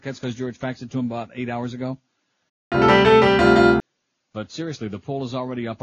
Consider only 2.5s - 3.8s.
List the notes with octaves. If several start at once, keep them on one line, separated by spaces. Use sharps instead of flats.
D2 C3 G3 F4
A4
G3 G4
A3 A4
G3 G4
D2 C3 G3 F4
F4